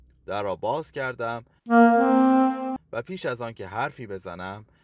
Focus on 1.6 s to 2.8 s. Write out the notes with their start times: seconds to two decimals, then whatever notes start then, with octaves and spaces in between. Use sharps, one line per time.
1.69 A#3
1.96 C4